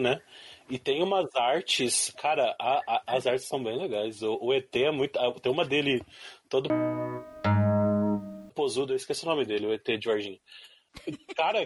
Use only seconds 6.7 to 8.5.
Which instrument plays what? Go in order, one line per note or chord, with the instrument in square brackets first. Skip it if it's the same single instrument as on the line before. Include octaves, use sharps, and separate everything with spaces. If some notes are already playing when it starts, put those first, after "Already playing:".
Already playing: [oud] B2 [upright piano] D#4
[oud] G#2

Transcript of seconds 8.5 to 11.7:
posudo, eu esqueci o nome dele, o ET de Varginha. Cara,